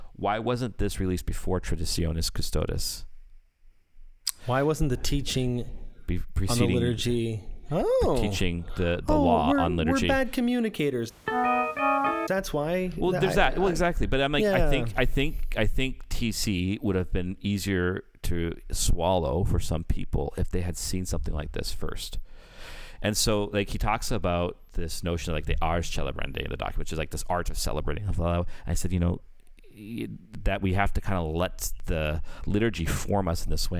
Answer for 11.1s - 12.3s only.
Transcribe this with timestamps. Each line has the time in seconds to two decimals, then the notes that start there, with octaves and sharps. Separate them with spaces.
11.28 B3 A4
11.44 A#4 D#5
11.77 C#4 D5 D#5
12.04 E4 A4 D#5